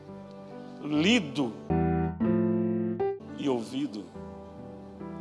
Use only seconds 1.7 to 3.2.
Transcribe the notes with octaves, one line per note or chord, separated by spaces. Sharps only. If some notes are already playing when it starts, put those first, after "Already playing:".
Already playing: E2 E3 G3
A2 F3
G4